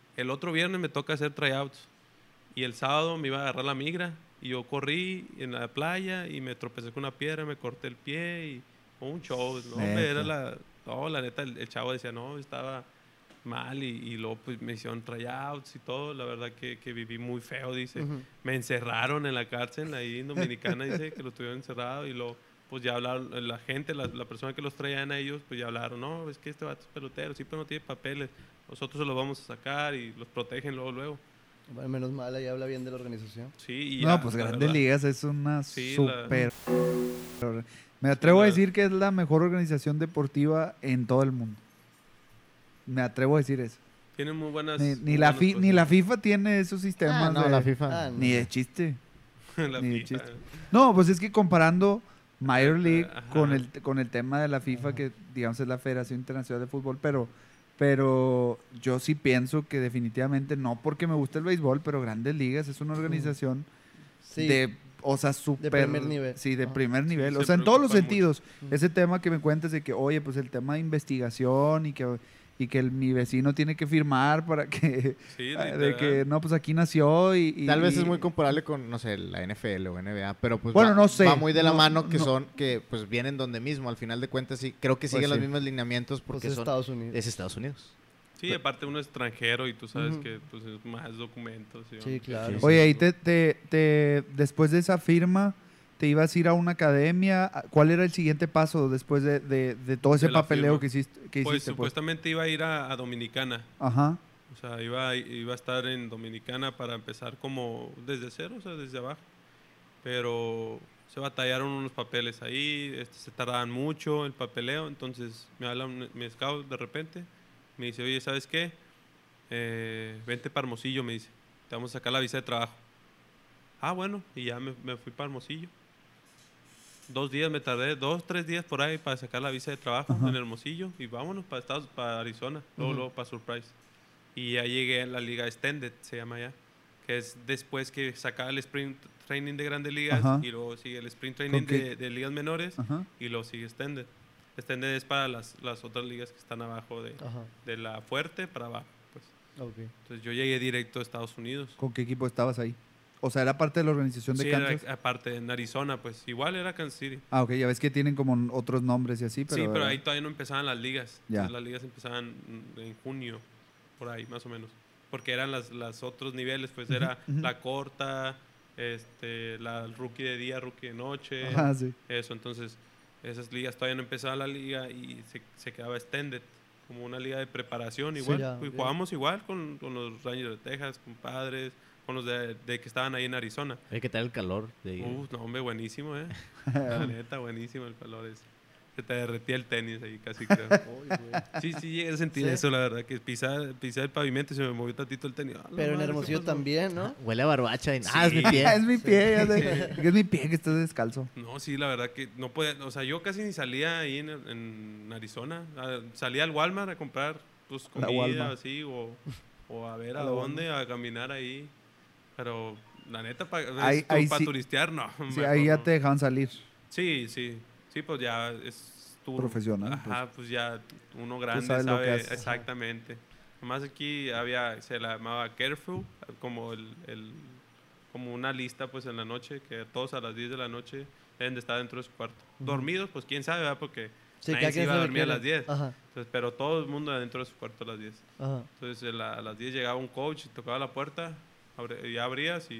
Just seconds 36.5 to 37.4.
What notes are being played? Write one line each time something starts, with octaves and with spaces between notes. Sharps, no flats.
E3 B3 F#4 B4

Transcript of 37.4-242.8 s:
or- Me atrevo a la- decir que es la mejor organización deportiva en todo el mundo. Me atrevo a decir eso. Tienen muy buenas... Ni, ni muy la, fi- ni la FIFA tiene esos sistemas Ah, no, de- la FIFA. Ah, no. Ni de chiste. La ni de FIFA. chiste. No, pues es que comparando Major League Ajá. con el, con el tema de la FIFA, que digamos es la Federación Internacional de Fútbol, pero, pero yo sí pienso que definitivamente, no porque me guste el béisbol, pero Grandes Ligas es una organización Sí. de, o sea, super... primer nivel. Sí, de Ajá. primer nivel. o sea, en todos los sentidos. Ese tema que me cuentas de que, oye, pues el tema de investigación y que, y que el- mi vecino tiene que firmar para que... Sí, de literal. que, no, pues aquí nació y... y- Tal vez es y- muy comparable con, no sé, la NFL o NBA, pero pues Bueno, va, no sé. va muy de la No, mano que no. son, que pues vienen donde mismo, al final de cuentas sí, creo que siguen Pues los sí. mismos lineamientos Pues porque es son, Estados Unidos. es Estados Unidos. Sí, aparte uno es extranjero y tú sabes que pues, es más documentos. ¿sí? Sí, claro. Oye, ahí te, te, te- después de esa firma, ¿te ibas a ir a una academia? ¿Cuál era el siguiente paso después de, de- de todo ese De papeleo que hiciste? Que Pues hiciste, pues? supuestamente iba a ir a, a Dominicana. Ajá. O sea, iba, iba a estar en Dominicana para empezar como desde cero, o sea, desde abajo. Pero se batallaron unos papeles ahí, este, se tardaban mucho el papeleo, entonces me habla mi scout de repente, me dice, oye, ¿sabes qué? Eh, vente para Hermosillo, me dice, te vamos a sacar la visa de trabajo. Ah, bueno, y ya me, me fui para Hermosillo. Dos días me tardé, dos, tres días por ahí para sacar la visa de trabajo Ajá. en Hermosillo y vámonos para Estados, para Arizona, luego, Ujú. luego para Surprise. Y ya llegué a la liga Extended, se llama ya, que es después que sacaba el sprint training de grandes ligas Ajá. y luego sigue el sprint training de, de ligas menores Ajá. y luego sigue Extended. Extended es para las, las otras ligas que están abajo de, de la fuerte para abajo. Pues. Ok. Entonces yo llegué directo a Estados Unidos. ¿Con qué equipo estabas ahí? O sea, era parte de la organización de Sí, era, Kansas. aparte en Arizona, pues igual era Kansas City. Ah, ok, ya ves que tienen como otros nombres y así, pero... sí, pero ahí todavía no empezaban las ligas. Ya. Entonces, las ligas empezaban en junio, por ahí más o menos. Porque eran las, las otros niveles, pues era la corta, este, la rookie de día, rookie de noche, Ajá, sí. eso. Entonces, esas ligas todavía no empezaba la liga y se, se quedaba extended, como una liga de preparación Sí, igual. ya, y ok. jugábamos igual con, con los Rangers de Texas, con padres, con los de, de que estaban ahí en Arizona. Hay que tal el calor. De, Uf, no, hombre, buenísimo, ¿eh? La neta, buenísimo el calor ese. Se te derretía el tenis ahí casi, creo. Sí, sí, llegué a sentir ¿Sí? eso, la verdad, que pisaba, pisaba el pavimento y se me movió tantito el tenis. Ah, Pero en madre, ¿qué Hermosillo también, ¿no? Huele a barbacha. Y, ah, es mi Sí. pie. es mi pie, ya sé. es mi pie que estás descalzo. No, sí, la verdad que no podía, o sea, yo casi ni salía ahí en, en Arizona. Ah, Salía al Walmart a comprar, pues, comida así, o, o a ver a, dónde, a caminar ahí. Pero, la neta, para Ahí- ahí sí- turistear, no. Sí, mejor ahí ya no. te dejaban salir. Sí, sí. Sí, pues ya es tu... Profesional, Ajá, pues, ya uno grande sabe lo que haces. exactamente. Nomás aquí había, se la llamaba Careful, como el, el- como una lista pues en la noche, que todos a las 10 de la noche deben de estar dentro de su cuarto. Dormidos, pues quién sabe, ¿verdad? Porque Sí, nadie se iba a dormir a las era. 10. Ajá, Entonces, pero todo el mundo dentro de su cuarto a las 10. ajá. Entonces a, la- a las 10 llegaba un coach, tocaba la puerta, abre- y abrías y...